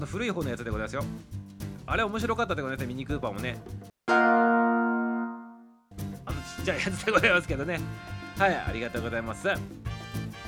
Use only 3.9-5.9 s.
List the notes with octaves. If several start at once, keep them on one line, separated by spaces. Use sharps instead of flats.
A#3 F4 A#4 D#5 F5 F#5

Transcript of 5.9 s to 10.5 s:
あのちっちゃいやつでございますけどね。はい、ありがとうございます。